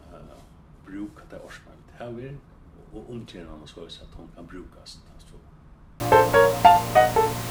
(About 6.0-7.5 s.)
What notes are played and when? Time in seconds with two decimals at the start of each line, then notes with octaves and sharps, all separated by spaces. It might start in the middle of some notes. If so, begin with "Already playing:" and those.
Already playing: A#1 A#2
6.12 A4 C5
6.33 A#4 C#5
6.65 F5 A5
6.95 D#5 F#5
7.16 A4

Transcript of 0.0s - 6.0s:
uh, bruk av det orsna vi har vi och omtjäna och så at hon kan brukas alltså